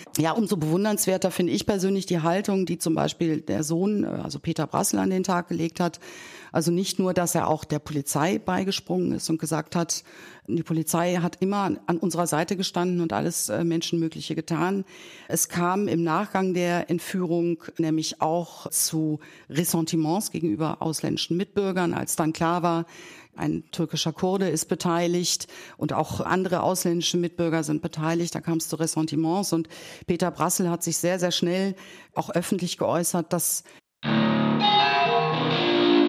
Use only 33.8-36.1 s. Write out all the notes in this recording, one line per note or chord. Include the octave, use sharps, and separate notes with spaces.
D2 A2
G4 G#5
F5 B5
D#3
B2 D4
D4 F4